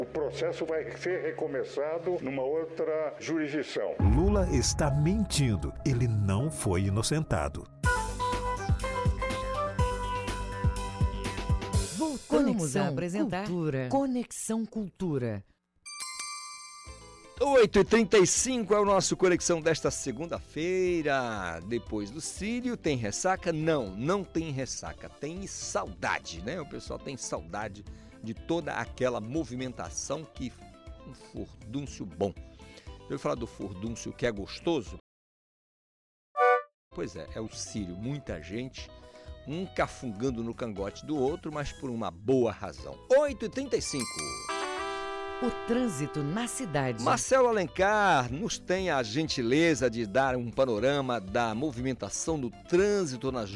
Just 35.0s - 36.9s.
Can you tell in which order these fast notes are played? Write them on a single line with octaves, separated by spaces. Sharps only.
D5 F#5 B4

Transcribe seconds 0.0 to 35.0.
O processo vai ser recomeçado numa outra jurisdição. Lula está mentindo. Ele não foi inocentado. Voltamos a apresentar Cultura. Conexão Cultura. 8h35 é o nosso Conexão desta segunda-feira. Depois do Sírio, tem ressaca? Não, não tem ressaca. Tem saudade, né? O pessoal tem saudade de toda aquela movimentação que um furdúncio bom. Eu falar do furdúncio que é gostoso?